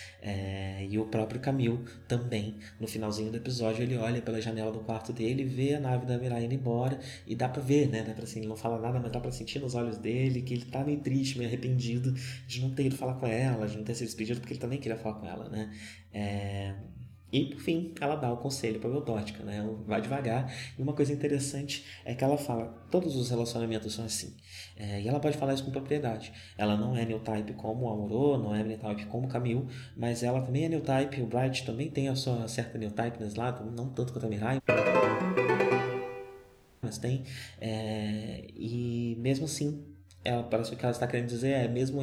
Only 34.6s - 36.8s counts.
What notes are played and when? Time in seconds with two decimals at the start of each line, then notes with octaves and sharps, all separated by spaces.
34.69 A2 B4 D#5
34.77 C5 E5
34.86 F#3 B4 D#5
34.95 A4 C5
35.02 A2 G4 B4
35.20 F#3
35.37 B2 G4 B4
35.48 F#4 A4
35.54 G3
35.60 G4 B4
35.71 B2 G4 B4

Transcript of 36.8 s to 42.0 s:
mas tem. É, e mesmo assim, ela parece que o que ela está querendo dizer é mesmo